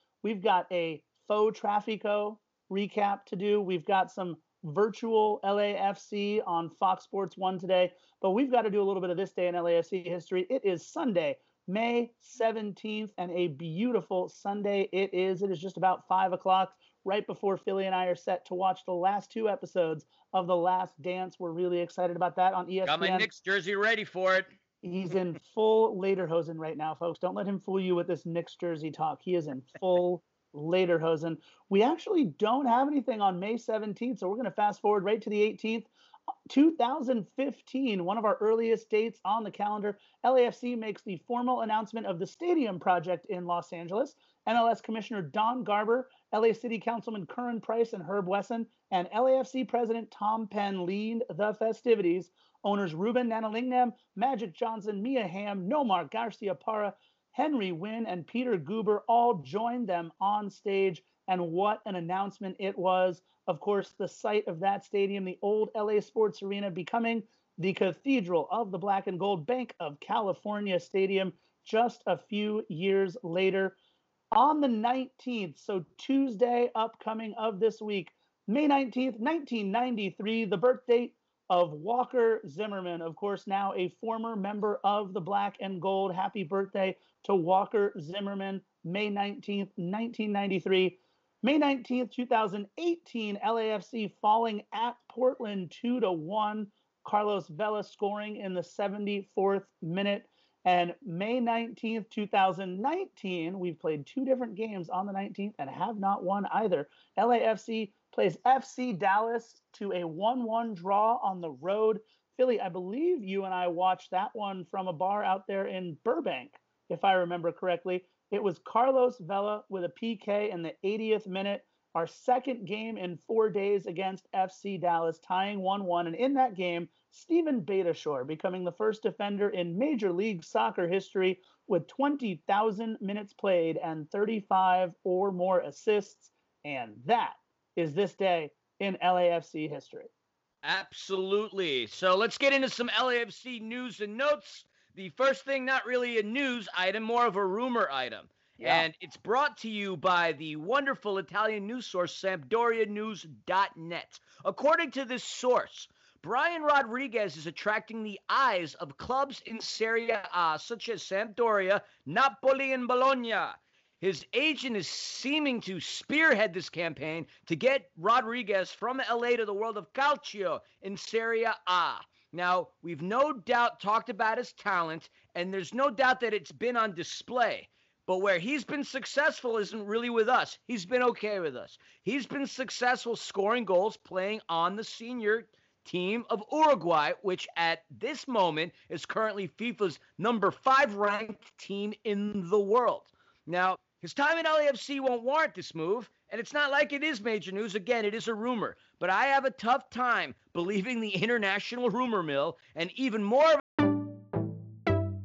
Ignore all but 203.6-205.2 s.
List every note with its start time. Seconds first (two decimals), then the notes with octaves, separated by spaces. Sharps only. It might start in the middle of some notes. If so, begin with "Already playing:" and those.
203.79 A2 G3 D4 D5
204.33 A2 E3 G3
204.87 G2 G3 E4 E5